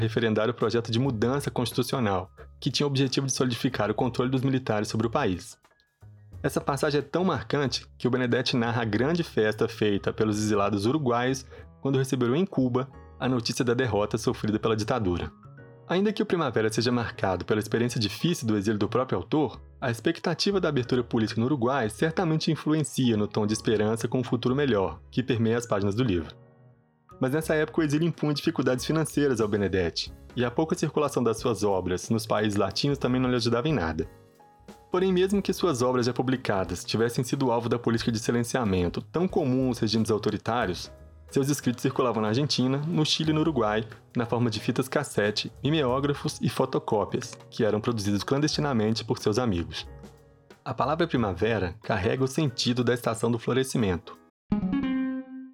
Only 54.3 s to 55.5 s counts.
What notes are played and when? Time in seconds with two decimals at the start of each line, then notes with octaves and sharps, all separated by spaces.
54.52 G#3
54.62 F#3
54.72 C#4
54.83 C4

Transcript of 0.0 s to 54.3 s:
referendar o projeto de mudança constitucional, que tinha o objetivo de solidificar o controle dos militares sobre o país. Essa passagem é tão marcante que o Benedetti narra a grande festa feita pelos exilados uruguaios quando receberam em Cuba a notícia da derrota sofrida pela ditadura. Ainda que o Primavera seja marcado pela experiência difícil do exílio do próprio autor, a expectativa da abertura política no Uruguai certamente influencia no tom de esperança com um futuro melhor, que permeia as páginas do livro mas nessa época o exílio impunha dificuldades financeiras ao Benedetti, e a pouca circulação das suas obras nos países latinos também não lhe ajudava em nada. Porém, mesmo que suas obras já publicadas tivessem sido alvo da política de silenciamento tão comum aos regimes autoritários, seus escritos circulavam na Argentina, no Chile e no Uruguai, na forma de fitas cassete, mimeógrafos e fotocópias, que eram produzidos clandestinamente por seus amigos. A palavra primavera carrega o sentido da estação do florescimento,